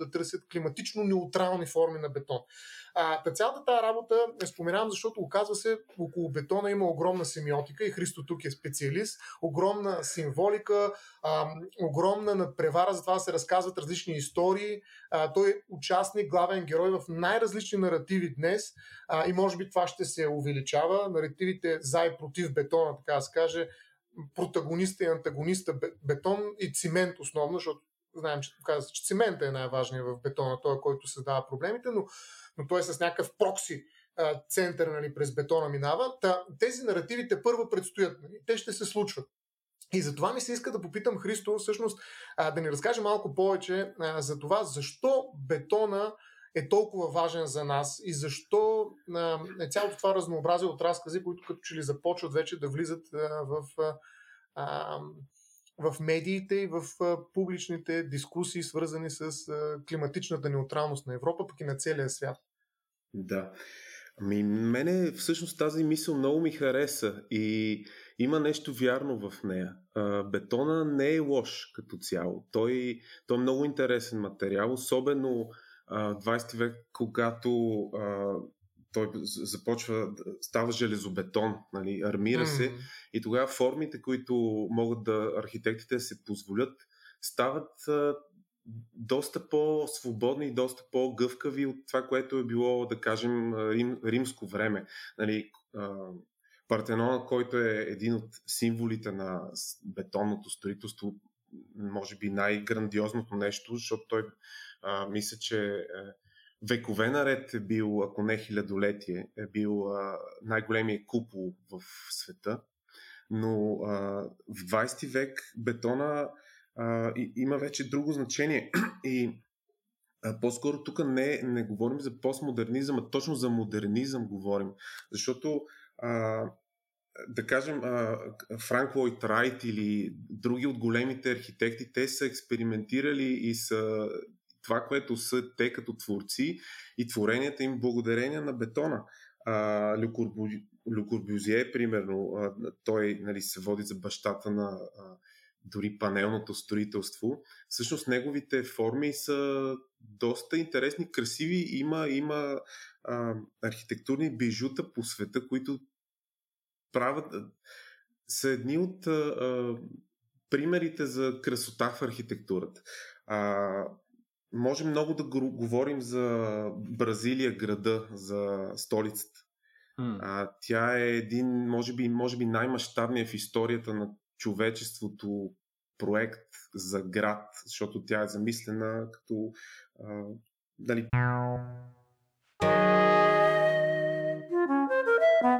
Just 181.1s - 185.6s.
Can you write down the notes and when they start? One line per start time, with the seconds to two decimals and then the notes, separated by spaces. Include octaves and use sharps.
181.13 B2
182.62 D#3 F#3 G#4 D#5
184.50 F4
184.68 C#4
184.89 C5
185.06 A#4
185.20 E5
185.42 B3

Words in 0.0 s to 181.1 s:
да търсят климатично неутрални форми на бетон. А, та цялата тази работа е споменавам, защото оказва се, около бетона има огромна семиотика и Христо тук е специалист, огромна символика, а, огромна надпревара, за това се разказват различни истории. А, той е участник, главен герой в най-различни наративи днес а, и може би това ще се увеличава. Наративите за и против бетона, така да се каже, протагониста и антагониста бетон и цимент основно, защото знаем, че казва, че цимента е най-важният в бетона, той, който създава проблемите, но, но той е с някакъв прокси център нали, през бетона минава. Та, тези наративите първо предстоят. Нали, те ще се случват. И за това ми се иска да попитам Христо, всъщност, а, да ни разкаже малко повече а, за това, защо бетона е толкова важен за нас и защо а, е цялото това разнообразие от разкази, които като че ли започват вече да влизат а, в, а, в медиите и в а, публичните дискусии, свързани с а, климатичната неутралност на Европа, пък и на целия свят. Да. Ами, мене всъщност тази мисъл много ми хареса и има нещо вярно в нея. А, бетона не е лош като цяло. Той, той е много интересен материал, особено 20 век, когато а, той започва, става железобетон, нали, армира mm. се и тогава формите, които могат да архитектите се позволят, стават а, доста по-свободни и доста по-гъвкави от това, което е било, да кажем, рим, римско време. Нали, а, Партенона, който е един от символите на бетонното строителство, може би най-грандиозното нещо, защото той а, мисля, че е, векове наред е бил, ако не хилядолетие, е бил а, най-големият купол в света. Но а, в 20 век бетона а, и, има вече друго значение. И а, по-скоро тук не, не говорим за постмодернизъм, а точно за модернизъм говорим. Защото а, да кажем, Франк Лойд Райт или други от големите архитекти, те са експериментирали и са това, което са те като творци и творенията им благодарение на бетона. Люкорбюзие, примерно, той нали, се води за бащата на дори панелното строителство. Всъщност неговите форми са доста интересни, красиви. Има, има а, архитектурни бижута по света, които правят, са едни от а, примерите за красота в архитектурата. А, може много да говорим за Бразилия, града, за столицата. Hmm. А, тя е един, може би, може би най-мащабният в историята на човечеството проект за град, защото тя е замислена като а, дали,